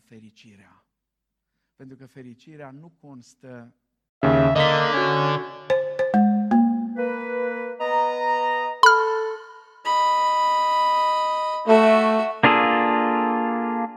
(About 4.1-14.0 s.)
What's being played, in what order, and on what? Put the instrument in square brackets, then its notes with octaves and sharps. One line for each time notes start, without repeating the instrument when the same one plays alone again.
[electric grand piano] D#2 C#3 [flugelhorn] E5
[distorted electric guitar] D3 [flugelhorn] A#3 [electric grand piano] D#5 B6
[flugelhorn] C#4 [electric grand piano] F#4 G#6
[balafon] C5
C5
G#3
A#3
[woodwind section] A#3 B4
B3 D#5 A#5
[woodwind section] A4 [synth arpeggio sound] B5 F6
[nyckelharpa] D#5 B5
[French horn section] A3 [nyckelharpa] F#4 E5
[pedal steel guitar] A#3 D4 F4 G#4 A4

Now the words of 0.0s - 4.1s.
fericirea. Pentru că fericirea nu constă